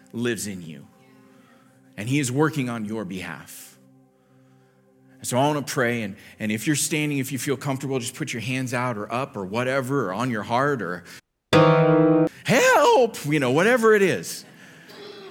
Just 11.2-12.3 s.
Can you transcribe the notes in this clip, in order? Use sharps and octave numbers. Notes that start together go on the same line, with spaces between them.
D#3 E3